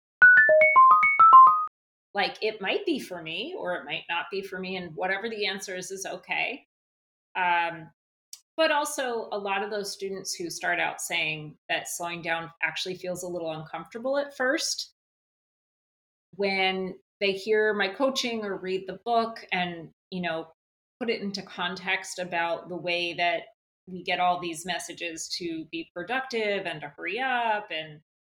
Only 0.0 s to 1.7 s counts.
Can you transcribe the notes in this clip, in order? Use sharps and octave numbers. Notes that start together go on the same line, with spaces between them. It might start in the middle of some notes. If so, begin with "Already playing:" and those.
F#6
A6
D#5
C#7
C6
D#6
C#7
E6
C6
D#6